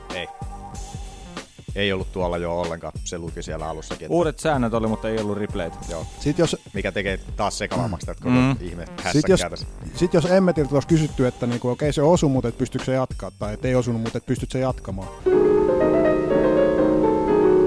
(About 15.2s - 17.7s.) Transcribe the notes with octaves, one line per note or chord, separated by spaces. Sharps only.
F#4
D#3 F#3 A3 G#4
G#4
A4
C5
D#3 F#3 A3 D#5
E5
D#5
D#3 F#3 A3 C#5
C5
C#5
D#3 F#3 A3 C5
A4
D#3 F#3 A3 G#4
F#4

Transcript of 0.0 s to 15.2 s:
Ei. Ei ollut tuolla jo ollenkaan, se luki siellä alussa. Uudet säännöt oli, mutta ei ollut replayt. Joo. Sit jos... Mikä tekee taas sekavammaksi tätä koko mm. ihme Sitten jos, sit jos Emmetiltä olisi kysytty, että niinku, okei okay, se osui, mutta et pystyykö se jatkaa, tai et ei osunut, mutta et pystyt se jatkamaan.